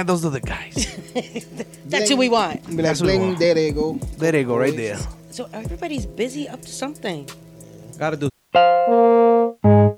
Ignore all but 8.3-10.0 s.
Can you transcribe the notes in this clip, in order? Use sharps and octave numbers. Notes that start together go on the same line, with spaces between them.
C5 F5
A#3
G#2 G#3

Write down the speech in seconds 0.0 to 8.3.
those are the guys. That's who we want. Be like, That's what we bling, want. there they go. there they go, right there. So everybody's busy up to something. Gotta do